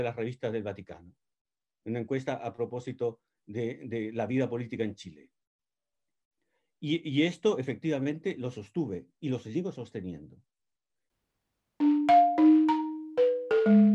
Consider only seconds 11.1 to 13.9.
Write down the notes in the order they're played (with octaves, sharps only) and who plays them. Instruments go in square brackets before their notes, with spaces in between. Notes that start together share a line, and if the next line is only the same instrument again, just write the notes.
[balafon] D4
F5
D#4
A#5
B4
A4
G#3